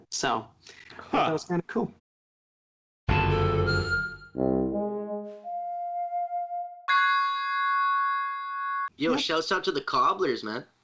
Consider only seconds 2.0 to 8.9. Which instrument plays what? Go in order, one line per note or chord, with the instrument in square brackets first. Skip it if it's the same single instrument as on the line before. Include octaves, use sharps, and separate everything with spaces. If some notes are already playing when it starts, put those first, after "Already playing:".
[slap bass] F#1 F2 D3 [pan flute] A5
[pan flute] A4
F6
[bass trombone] C2
G#3
[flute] F5
[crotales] C#6 F#6 G#6 C7